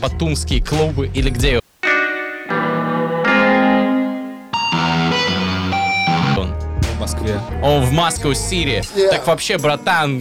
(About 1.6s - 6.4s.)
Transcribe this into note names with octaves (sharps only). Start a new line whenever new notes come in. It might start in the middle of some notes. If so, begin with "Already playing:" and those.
D4 D#4 F#4
D#2 A#2 E3 G3
G#3 A#3 C4 F4 G#5
A#5
E2
B4
F#2
G5
E2
C#2